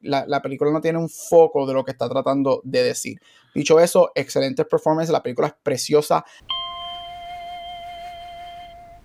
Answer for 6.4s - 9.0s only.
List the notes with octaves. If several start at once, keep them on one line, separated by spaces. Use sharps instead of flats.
F5 C6